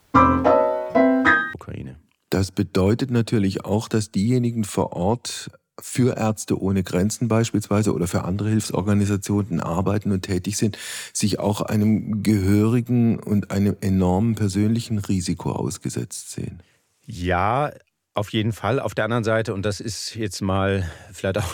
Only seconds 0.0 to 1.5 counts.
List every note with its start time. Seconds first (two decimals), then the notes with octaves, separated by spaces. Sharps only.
0.14 F1 C5 B5 D6 E6
0.44 F#4 B4 C#5 D#5 A5 E6
0.95 C4 B4 E5
1.25 D#6 G6 G#6 A#6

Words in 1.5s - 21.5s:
Ukraine. Das bedeutet natürlich auch, dass diejenigen vor Ort für Ärzte ohne Grenzen beispielsweise oder für andere Hilfsorganisationen arbeiten und tätig sind, sich auch einem gehörigen und einem enormen persönlichen Risiko ausgesetzt sehen. Ja, auf jeden Fall. Auf der anderen Seite, und das ist jetzt mal vielleicht auch